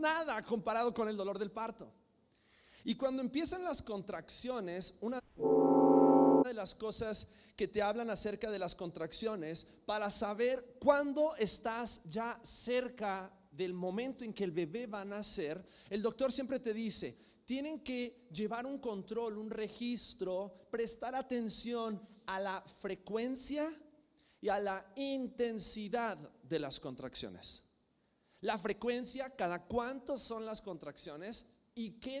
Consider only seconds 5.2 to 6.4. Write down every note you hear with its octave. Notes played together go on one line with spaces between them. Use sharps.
C#3 E3 C4 F#4 A4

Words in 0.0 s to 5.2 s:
nada comparado con el dolor del parto. Y cuando empiezan las contracciones, una